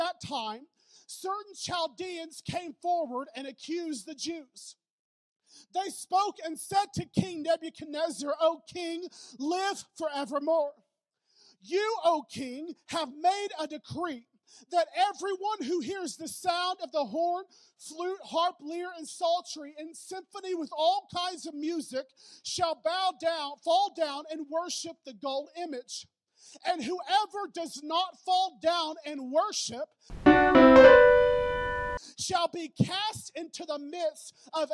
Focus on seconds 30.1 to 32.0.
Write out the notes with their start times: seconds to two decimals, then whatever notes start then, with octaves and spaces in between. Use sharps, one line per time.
30.26 D4 F#4
30.55 C4 E4
30.76 C5
30.84 B4 D5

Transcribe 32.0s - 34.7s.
shall be cast into the midst of